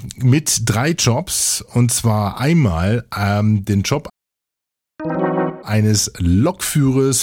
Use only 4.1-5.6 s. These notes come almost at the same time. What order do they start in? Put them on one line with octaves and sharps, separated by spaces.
D#4 E3 C4 F#3 F#4